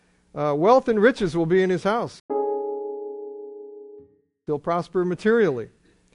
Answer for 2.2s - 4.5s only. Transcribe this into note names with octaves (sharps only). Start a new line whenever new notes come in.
C#4 D#4 G#4 A4